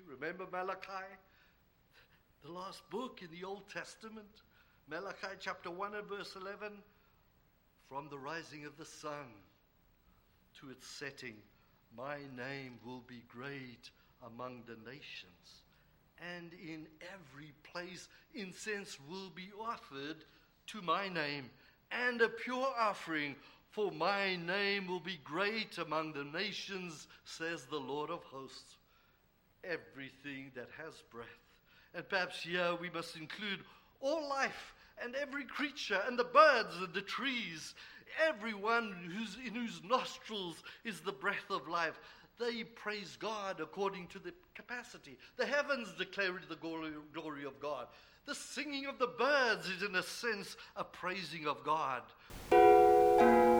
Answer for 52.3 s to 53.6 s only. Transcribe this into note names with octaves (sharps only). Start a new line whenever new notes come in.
F4 G#4 B4 F#5
A#3 F4 B4 F5 G#5